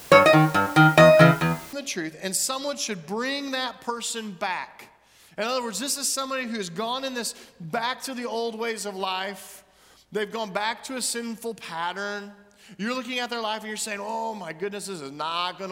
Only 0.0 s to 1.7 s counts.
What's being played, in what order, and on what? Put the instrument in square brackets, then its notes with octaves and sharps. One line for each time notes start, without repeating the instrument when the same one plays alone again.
[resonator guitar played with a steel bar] G2 C#5
D#5
D#3
G2
D#3
E2 D#5
C#3 E3
E2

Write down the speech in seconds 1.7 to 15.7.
the truth and someone should bring that person back. In other words, this is somebody who has gone in this back to the old ways of life. They've gone back to a sinful pattern. You're looking at their life and you're saying, oh my goodness, this is not going